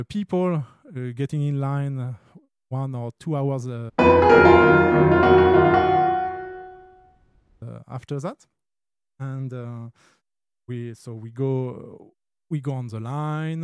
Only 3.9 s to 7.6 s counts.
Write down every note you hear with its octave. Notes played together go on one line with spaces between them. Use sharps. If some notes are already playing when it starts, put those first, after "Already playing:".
F2 F3 B4
G#4
F2 D#3 F#3 A#4
F4
F2 D#3 F#3
F2 D#3 F#3
F4
F2 D#3 F#3 F#4
F#4
F#2 D#3 F#3 F4
F4
F#4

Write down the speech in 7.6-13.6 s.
after that, and uh, we so we go we go on the line.